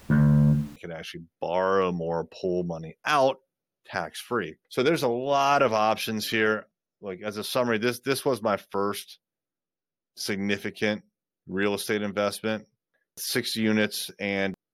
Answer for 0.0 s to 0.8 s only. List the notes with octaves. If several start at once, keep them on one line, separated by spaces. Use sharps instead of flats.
D2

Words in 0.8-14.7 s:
can actually borrow more, pull money out tax free. So there's a lot of options here. Like as a summary, this this was my first significant real estate investment, six units, and